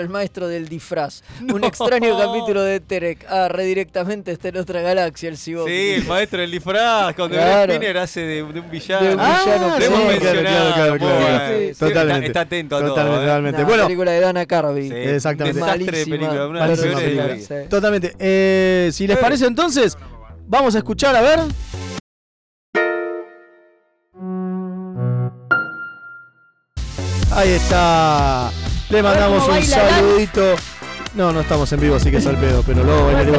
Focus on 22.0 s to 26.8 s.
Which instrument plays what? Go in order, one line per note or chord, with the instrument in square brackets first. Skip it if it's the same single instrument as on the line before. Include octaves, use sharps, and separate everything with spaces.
[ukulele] F4 A4 A#4 D#5
[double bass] F#3
B2 F#3
[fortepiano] F6